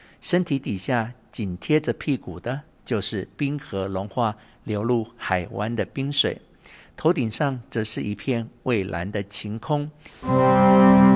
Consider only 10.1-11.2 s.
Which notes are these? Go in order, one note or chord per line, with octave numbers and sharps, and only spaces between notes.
C3 G3 C4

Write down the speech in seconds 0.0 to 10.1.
身体底下紧贴着屁股的。就是冰河融化流入海湾的冰水，头顶上则是一片蔚蓝的晴空，